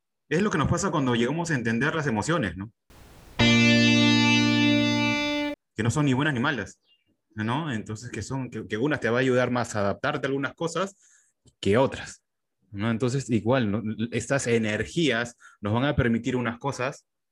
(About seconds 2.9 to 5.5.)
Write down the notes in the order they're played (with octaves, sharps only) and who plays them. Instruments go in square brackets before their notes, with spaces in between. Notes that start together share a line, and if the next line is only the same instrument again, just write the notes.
[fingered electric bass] A#2 [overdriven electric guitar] D4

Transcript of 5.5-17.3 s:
Que no son ni buenas ni malas, ¿no? Entonces, que son, que, que unas te va a ayudar más a adaptarte a algunas cosas que otras. ¿No? Entonces, igual, ¿no? estas energías nos van a permitir unas cosas